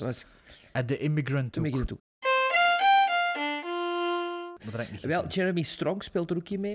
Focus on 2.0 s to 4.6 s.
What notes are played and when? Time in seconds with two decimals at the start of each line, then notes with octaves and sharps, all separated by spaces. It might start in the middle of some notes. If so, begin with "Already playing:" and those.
2.24 C5
2.52 F5
2.81 G5
3.09 F5
3.38 D4
3.65 F4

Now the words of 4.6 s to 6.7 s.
Maar dat heb ik niet Wel. Jeremy Strong speelt er ook in mee.